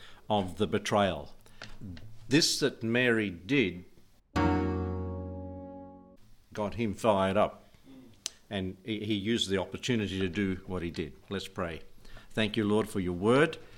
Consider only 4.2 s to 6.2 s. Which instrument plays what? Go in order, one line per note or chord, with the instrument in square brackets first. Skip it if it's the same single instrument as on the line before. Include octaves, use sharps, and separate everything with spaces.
[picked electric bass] F2 [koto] F#3 A#3 F#4 [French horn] C#4 [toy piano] D4 E4